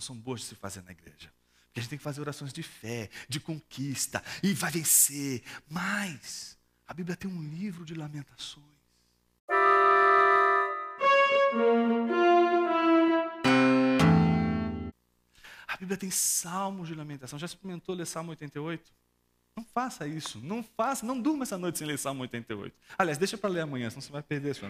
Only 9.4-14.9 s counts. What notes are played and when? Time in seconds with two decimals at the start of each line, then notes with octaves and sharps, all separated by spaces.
9.50 F4 G4 D5 E5 B5 D#6
11.02 C#5
11.55 A#3
12.10 F4
12.66 E4
13.44 C3 C4 F#5 B5
13.99 E2 G2 A3 E5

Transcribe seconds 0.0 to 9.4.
são boas de se fazer na igreja. Porque a gente tem que fazer orações de fé, de conquista, e vai vencer. Mas a Bíblia tem um livro de lamentações.